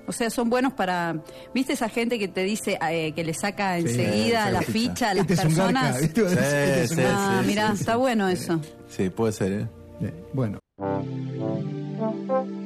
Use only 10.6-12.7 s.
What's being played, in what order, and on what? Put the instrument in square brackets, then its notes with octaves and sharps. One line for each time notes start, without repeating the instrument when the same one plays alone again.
[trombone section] G2 [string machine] C3 E3 C4 A4
[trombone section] A2 [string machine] D3 G3 D4 G4
[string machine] G3 E4 A4 [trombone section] A3
[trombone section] C4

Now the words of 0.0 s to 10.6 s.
o sea, son buenos para... ¿Viste esa gente que te dice eh, que le saca enseguida la ficha a las Este es un personas? Este es un Sí, ah, sí, mira, sí, está sí. bueno eso. Sí, puede ser, ¿eh? Bueno,